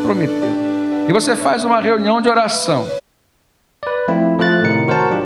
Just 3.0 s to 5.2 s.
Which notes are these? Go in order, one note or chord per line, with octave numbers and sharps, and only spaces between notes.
B4 D5
F3 A3 C4 E4 F4
F3 A3 F4 F#6 A6
A2 C3 D#3 D#4 C#7
F#4 A#4 C5 C#5 F#5 A5
F#3 D4 F4 G4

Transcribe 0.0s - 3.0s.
prometeu. E você faz uma reunião de oração.